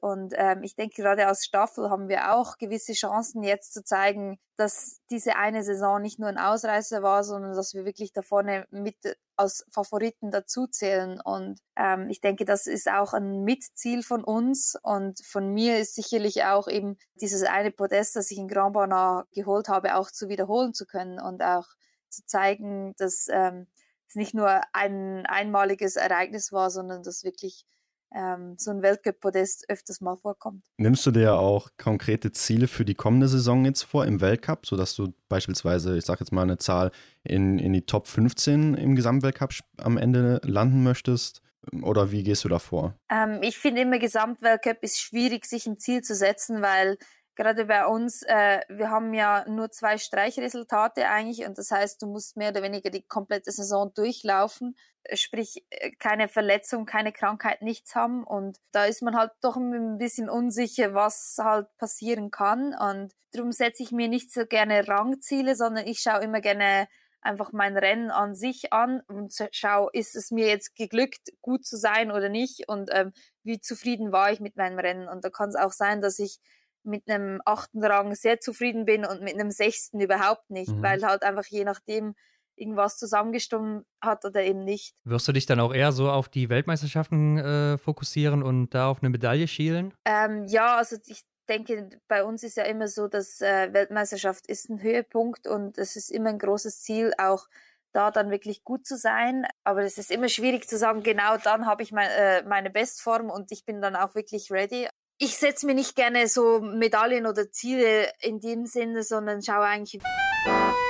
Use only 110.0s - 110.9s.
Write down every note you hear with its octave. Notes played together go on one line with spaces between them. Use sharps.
F#5
G5
A5
A2 G3 B3 B4 B5